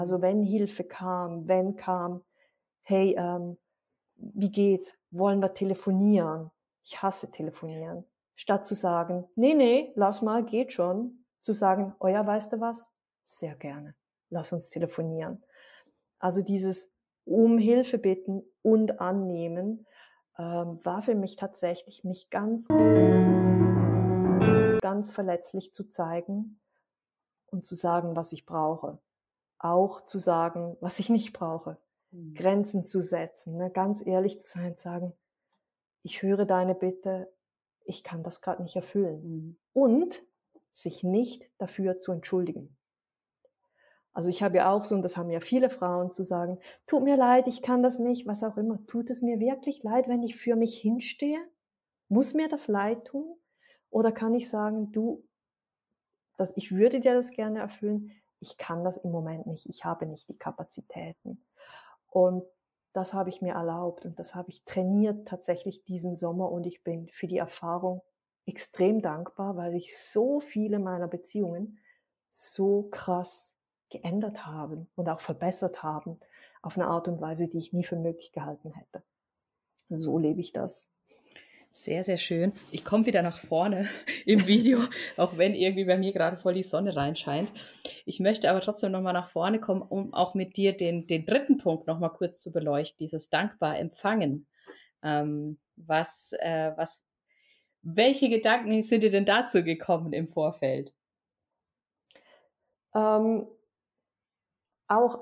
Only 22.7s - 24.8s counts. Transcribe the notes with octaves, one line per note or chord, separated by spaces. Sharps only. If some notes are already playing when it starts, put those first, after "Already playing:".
Already playing: A2 D#4
A3
F#3
F#3
A2
F#3
A2
A1
F#3
F#3
A1
F#1 A3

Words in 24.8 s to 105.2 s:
ganz verletzlich zu zeigen und zu sagen, was ich brauche. Auch zu sagen, was ich nicht brauche. Mhm. Grenzen zu setzen, ne? ganz ehrlich zu sein, zu sagen, ich höre deine Bitte, ich kann das gerade nicht erfüllen. Mhm. Und sich nicht dafür zu entschuldigen. Also ich habe ja auch so, und das haben ja viele Frauen, zu sagen, tut mir leid, ich kann das nicht, was auch immer. Tut es mir wirklich leid, wenn ich für mich hinstehe? Muss mir das leid tun? Oder kann ich sagen, du, dass ich würde dir das gerne erfüllen, ich kann das im Moment nicht, ich habe nicht die Kapazitäten. Und das habe ich mir erlaubt und das habe ich trainiert tatsächlich diesen Sommer und ich bin für die Erfahrung extrem dankbar, weil sich so viele meiner Beziehungen so krass geändert haben und auch verbessert haben auf eine Art und Weise, die ich nie für möglich gehalten hätte. So lebe ich das. Sehr, sehr schön. Ich komme wieder nach vorne im Video, auch wenn irgendwie bei mir gerade voll die Sonne reinscheint. Ich möchte aber trotzdem nochmal nach vorne kommen, um auch mit dir den, den dritten Punkt nochmal kurz zu beleuchten, dieses dankbar empfangen. Ähm, was, äh, was, welche Gedanken sind dir denn dazu gekommen im Vorfeld? Ähm, auch,